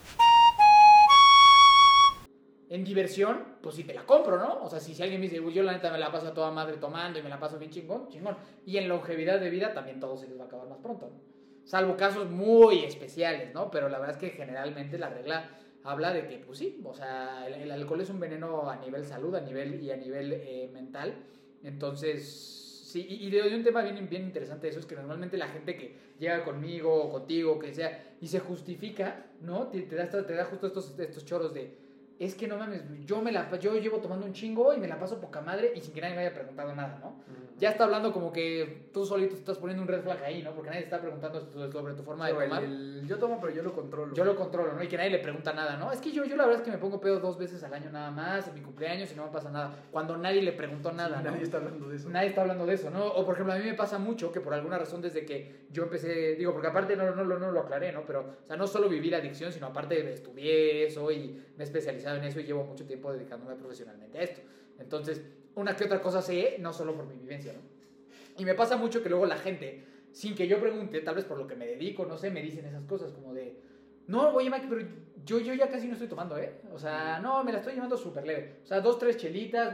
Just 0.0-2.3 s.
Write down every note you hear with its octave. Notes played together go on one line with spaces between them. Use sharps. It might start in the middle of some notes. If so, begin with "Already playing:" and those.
A#5
G#5
C#6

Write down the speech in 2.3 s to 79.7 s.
En diversión, pues sí te la compro, ¿no? O sea, si, si alguien me dice, yo la neta me la paso a toda madre tomando y me la paso bien chingón, chingón. Y en longevidad de vida también todo se les va a acabar más pronto, ¿no? Salvo casos muy especiales, ¿no? Pero la verdad es que generalmente la regla habla de que, pues sí, o sea, el, alcohol es un veneno a nivel salud, a nivel y a nivel eh, mental. Entonces, sí, y, de un tema bien, bien interesante eso es que normalmente la gente que llega conmigo o contigo, que sea, y se justifica, ¿no? Te, da, te da justo estos, estos choros de es que no mames, yo me la yo llevo tomando un chingo y me la paso poca madre y sin que nadie me haya preguntado nada, ¿no? Ya está hablando como que tú solito estás poniendo un red flag ahí, ¿no? Porque nadie está preguntando sobre tu forma de tomar. yo tomo, pero yo lo controlo. Yo lo controlo, ¿no? Y que nadie le pregunta nada, ¿no? Es que yo, yo la verdad es que me pongo pedo dos veces al año nada más, en mi cumpleaños y no me pasa nada. Cuando nadie le preguntó nada, ¿no? Nadie está hablando de eso. Nadie está hablando de eso, ¿no? O por ejemplo, a mí me pasa mucho que por alguna razón desde que yo empecé, digo, porque aparte no, no, no, no lo aclaré, ¿no? Pero, o sea, no solo vivir adicción, sino aparte estudié eso y me he especializado en eso y llevo mucho tiempo dedicándome profesionalmente a esto. Entonces, una que otra cosa sé, no solo por mi vivencia, ¿no? Y me pasa mucho que luego la gente, sin que yo pregunte, tal vez por lo que me dedico, no sé, me dicen esas cosas como de, no, oye Mike, pero yo, yo ya casi no estoy tomando, ¿eh? O sea, no, me la estoy llevando súper leve. O sea, dos, tres chelitas.